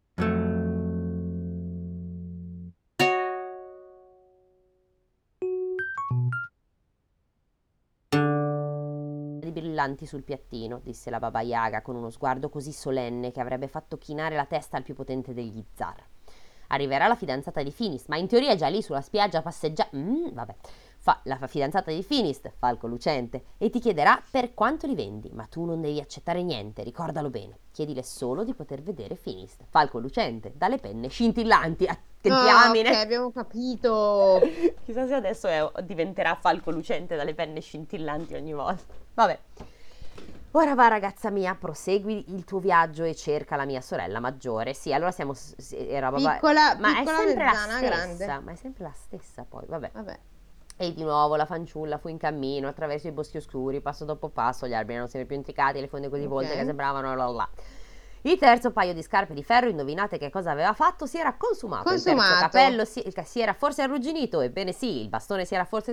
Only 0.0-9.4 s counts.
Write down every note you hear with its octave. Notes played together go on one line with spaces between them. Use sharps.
F2 F#3 A3
F#4 C#5 D#5
F#4
G6
C#6
B2
F6
D3